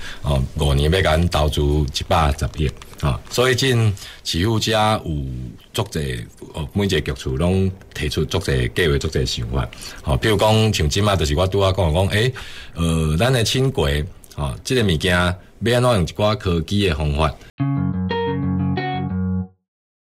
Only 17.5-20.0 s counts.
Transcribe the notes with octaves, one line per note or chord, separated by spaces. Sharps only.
C#3
F#2
F#2
F#2 A#4
C#3
F#2
C#3
C#3 F#4
F#2
F#2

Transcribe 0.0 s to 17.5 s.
哦。五年要甲咱投资一百十亿啊，所以进市府家有足侪哦，每一个局处拢提出足侪计划、足侪想法。哦，比如讲像今嘛，就是我拄啊讲讲，诶，呃，咱的轻轨啊，这个物件要安怎用一寡科技的方法